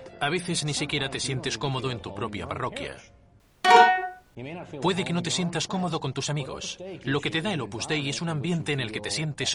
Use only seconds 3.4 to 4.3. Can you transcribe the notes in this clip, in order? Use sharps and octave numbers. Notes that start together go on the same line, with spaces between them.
F#4
A#4
F#4